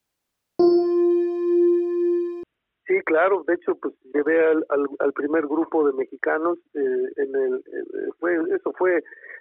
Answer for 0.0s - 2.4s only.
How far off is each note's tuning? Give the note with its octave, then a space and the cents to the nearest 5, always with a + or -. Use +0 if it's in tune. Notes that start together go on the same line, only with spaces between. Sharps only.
F4 -5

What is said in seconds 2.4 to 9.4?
sí, claro. De hecho, pues llevé al, al, primer grupo de mexicanos eh, en el eh, fue eso fue